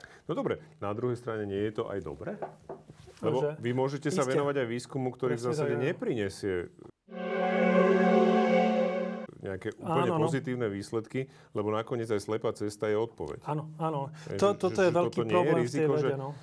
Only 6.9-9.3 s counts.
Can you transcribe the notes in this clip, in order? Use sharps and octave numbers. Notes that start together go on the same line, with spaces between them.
F#3 A3 G4 C5 C#5 F#5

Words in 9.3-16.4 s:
nejaké úplne áno, pozitívne výsledky, lebo nakoniec aj slepá cesta je odpoveď. Áno, áno. To, toto je veľký problém je riziko, v tej vede, no.